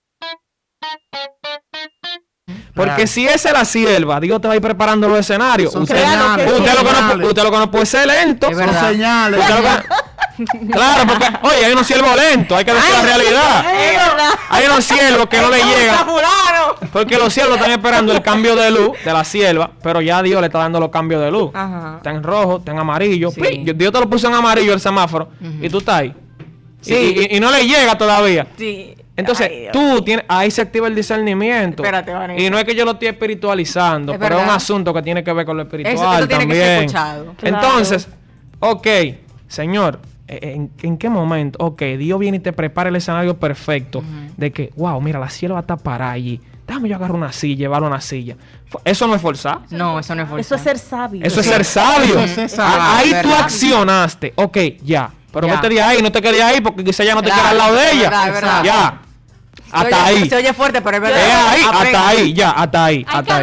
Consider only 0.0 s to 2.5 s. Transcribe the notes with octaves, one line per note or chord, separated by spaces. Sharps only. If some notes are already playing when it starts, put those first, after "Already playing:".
E4
D#4
C#4
D4
D#4
F4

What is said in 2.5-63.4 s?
Porque Claro. si esa es la sierva, Dios te va a ir preparando los escenarios. Son Usted, señales. sí. usted lo que no, usted lo que no puede ser lento. Son señales. Usted lo Claro, porque, oye, hay unos siervos lentos, hay que decir la realidad. Hay unos siervos que no le llegan. Porque los siervos están esperando el cambio de luz de la sierva, pero ya Dios le está dando los cambios de luz. Ajá. Está en rojo, está en amarillo. Dios te lo puso en amarillo el semáforo y tú estás ahí. Sí. Y, y- y no le llega todavía. Sí. Entonces, Ay, tú tienes, ahí se activa el discernimiento. Espérate, Vanessa. y no es que yo lo estoy espiritualizando, Es pero es un asunto que tiene que ver con lo espiritual Eso que tú tienes que también. ser escuchado. Claro. Entonces, ok, señor, eh, ¿en, en qué momento? Ok, Dios viene y te prepara el escenario perfecto de que, wow, mira, la sierva está parada allí. Déjame yo agarrar una silla, llevarlo a una silla. Eso no es forzar. No, eso no es Eso forzar. es ser sabio. Eso es Eso- ser sabio. eso es ser Ah, sabio. Ahí tú accionaste. Ok, ya. Pero Ya. vete de ahí, no te quedes ahí porque quizá ya no te Claro, queda al lado de es ella. verdad, es verdad. Ya. Hasta oye- ahí. Se oye fuerte, pero es Es verdad. ahí, Aprende. hasta ahí, ya, hasta ahí. Hay hasta ahí.